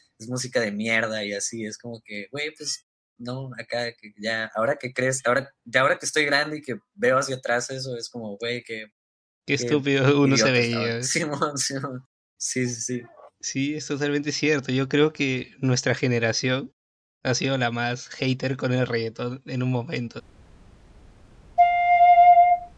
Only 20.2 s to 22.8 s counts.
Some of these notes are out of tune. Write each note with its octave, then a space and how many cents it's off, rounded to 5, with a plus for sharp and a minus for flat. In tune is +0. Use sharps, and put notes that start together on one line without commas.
F5 +10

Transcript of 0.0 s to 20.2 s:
es música de mierda y así, es como que, güey, pues no, acá que ya, ahora que crees, ahora, de ahora que estoy grande y que veo hacia atrás eso, es como, güey, que Qué estúpido uno se veía. Sí, sí, sí. Sí, es totalmente cierto. Yo creo que nuestra generación ha sido la más hater con el reggaetón en un momento.